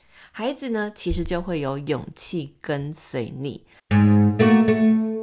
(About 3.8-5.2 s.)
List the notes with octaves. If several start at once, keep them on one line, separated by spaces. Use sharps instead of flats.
G#2
A3 A#3 F#4
A3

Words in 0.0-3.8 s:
孩子呢，其实就会有勇气跟随你。